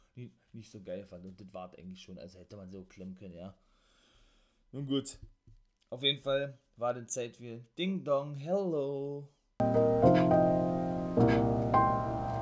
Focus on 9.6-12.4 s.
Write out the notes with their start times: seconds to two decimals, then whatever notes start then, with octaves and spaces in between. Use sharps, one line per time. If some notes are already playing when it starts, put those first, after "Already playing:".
Already playing: A#2 G3 C4 D#5 G5
9.74 A#4 D#5
10.02 C3 F3 D#4 C5 F5
10.31 D#5 G5
11.17 C2 A#2 A#3
11.74 G5 C6